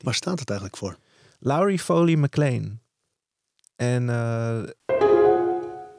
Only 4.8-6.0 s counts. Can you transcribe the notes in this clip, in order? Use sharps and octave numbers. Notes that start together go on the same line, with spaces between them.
C5
G#4
F4
F#5